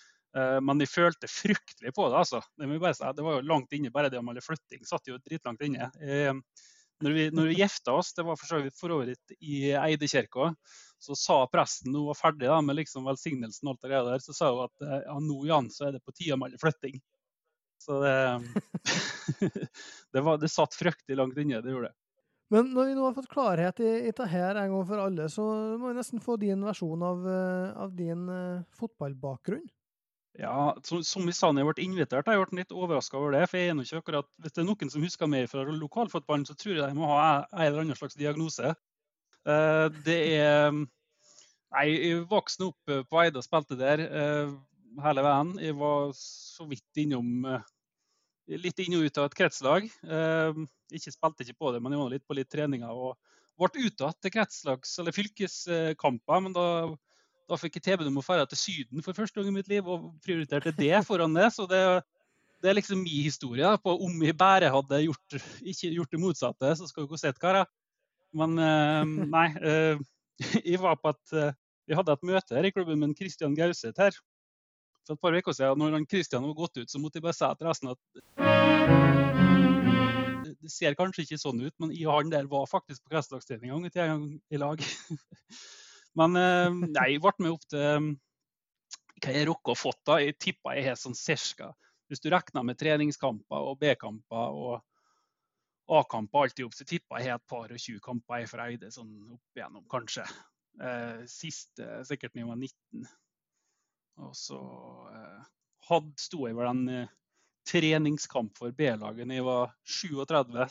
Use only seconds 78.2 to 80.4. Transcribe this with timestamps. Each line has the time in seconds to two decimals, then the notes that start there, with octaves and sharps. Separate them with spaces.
78.39 A2 F3 C#4 D#4
78.86 F2 C#3 E3 C#4
79.34 F2 C#3 F#3 C4
79.81 A#2 F#3 C4